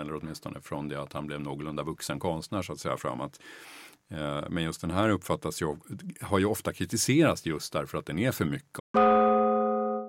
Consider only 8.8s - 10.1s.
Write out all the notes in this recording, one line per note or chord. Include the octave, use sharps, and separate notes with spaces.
A3 G#4 C5 F#5 D#6